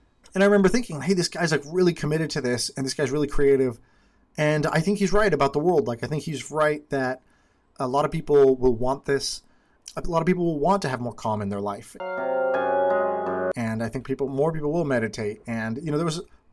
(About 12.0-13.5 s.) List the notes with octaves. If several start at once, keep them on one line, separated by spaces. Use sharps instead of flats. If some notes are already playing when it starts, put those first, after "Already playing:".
Already playing: F#3 F5
C3
F#2 G#5
G#3
F#2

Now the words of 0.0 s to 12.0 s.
And I remember thinking, hey, this guy's like really committed to this, and this guy's really creative. And I think he's right about the world. Like, I think he's right that a lot of people will want this. A lot of people will want to have more calm in their life.